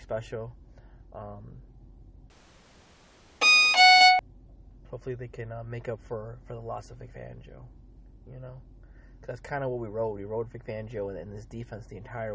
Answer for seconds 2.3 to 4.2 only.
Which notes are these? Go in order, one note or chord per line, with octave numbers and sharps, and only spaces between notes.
D#6
F#5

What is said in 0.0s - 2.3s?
special. Um,